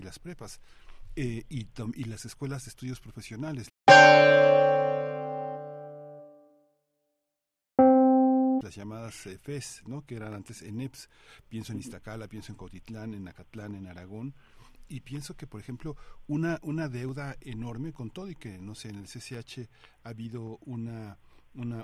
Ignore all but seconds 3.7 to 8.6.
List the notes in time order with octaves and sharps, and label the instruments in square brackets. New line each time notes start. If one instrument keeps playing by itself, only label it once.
[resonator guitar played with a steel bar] D3 [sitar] C4 C5 C#5 [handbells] G5 G6
[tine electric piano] C4